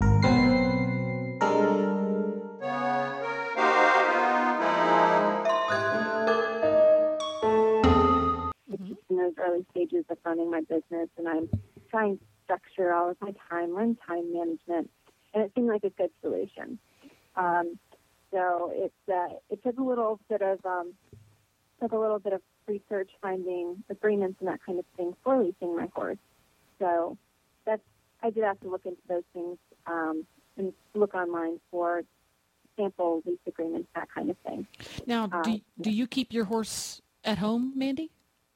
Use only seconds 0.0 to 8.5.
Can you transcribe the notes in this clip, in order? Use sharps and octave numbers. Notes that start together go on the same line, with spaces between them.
G#1 A#4
B2 F#3 C4 B4 C7
G3 G#3 D4 A4 A#4
C#3 B3 C#5
A#4
A#3 D#4 F#4 G4 C5 F5
B3 D#4 F4
F3 G#3 A#3 D#4 E4
E5 C6
G#2 E4 G4 D#6 F#6 G#6
A3 D4
A#4 D6 G#6
D#4
C#6
A3 A5
E2 C4 G#4 D#6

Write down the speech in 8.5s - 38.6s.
Mm-hmm. It's just in those early stages of running my business, and I'm trying to structure all of my time, learn time management, and it seemed like a good solution. Um, so it's uh, it took a little bit of um, took a little bit of research, finding agreements and that kind of thing for leasing my horse. So that's I did have to look into those things um, and look online for sample lease agreements, that kind of thing. Now, do, uh, do you keep your horse at home, Mandee?